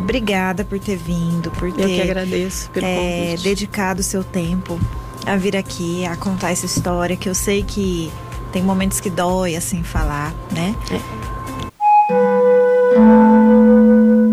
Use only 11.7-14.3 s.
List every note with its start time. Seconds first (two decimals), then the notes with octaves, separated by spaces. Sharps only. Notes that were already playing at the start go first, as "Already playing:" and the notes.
11.80 G#5
12.09 G3 B4
12.91 A3 C4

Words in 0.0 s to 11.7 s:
Obrigada por ter vindo, por ter eu que agradeço pelo é, dedicado o seu tempo a vir aqui, a contar essa história, que eu sei que tem momentos que dói assim falar, né? É.